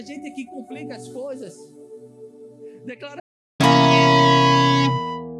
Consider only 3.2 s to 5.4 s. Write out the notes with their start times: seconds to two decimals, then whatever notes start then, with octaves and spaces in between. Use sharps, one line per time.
3.61 E2 C3 A#3 C#4 B5